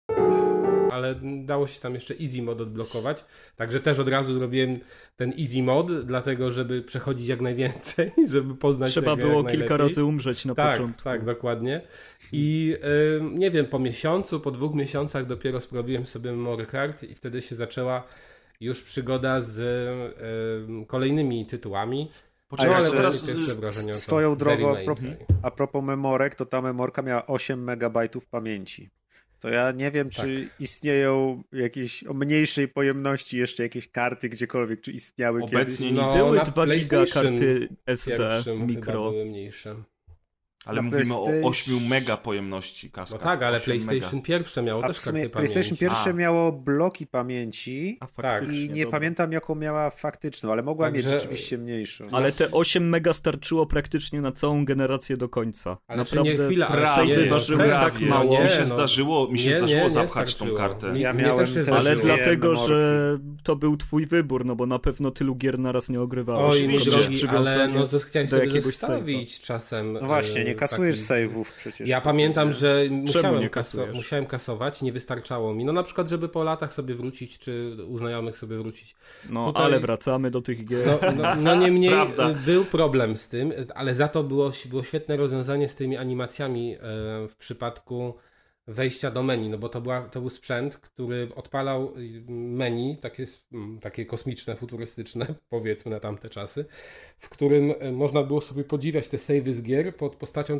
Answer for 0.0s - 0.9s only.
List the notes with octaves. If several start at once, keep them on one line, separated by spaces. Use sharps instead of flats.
A4
D#3 F#3 A3 F#4 G#4
D#3 F#3 A3 G4 A4